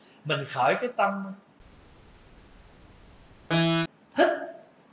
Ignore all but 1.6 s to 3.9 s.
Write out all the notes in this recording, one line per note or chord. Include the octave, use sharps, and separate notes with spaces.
E3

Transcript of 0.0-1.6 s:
mình khởi cái tâm